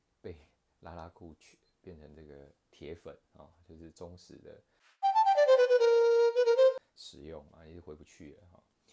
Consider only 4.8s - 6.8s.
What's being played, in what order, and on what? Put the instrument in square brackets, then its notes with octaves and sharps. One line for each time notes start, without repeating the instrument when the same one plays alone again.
[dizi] G5
A5
G5
D5
C5
B4
B4
A#4
B4
A#4
C5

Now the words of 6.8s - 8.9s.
使用啊，也是回不去了哈。